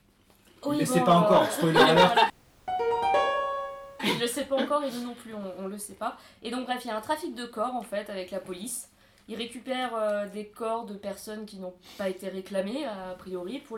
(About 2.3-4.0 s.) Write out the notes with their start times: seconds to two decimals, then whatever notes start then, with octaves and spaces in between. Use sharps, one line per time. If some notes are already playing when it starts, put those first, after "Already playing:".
2.68 F#5
2.79 A#4
2.91 A#5
3.02 G5
3.14 C#5